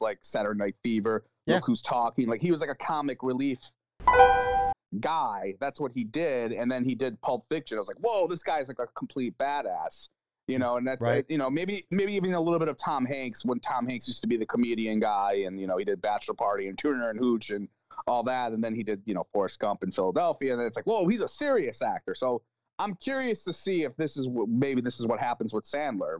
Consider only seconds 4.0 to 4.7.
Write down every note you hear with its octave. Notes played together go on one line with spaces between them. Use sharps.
B5
B4
G5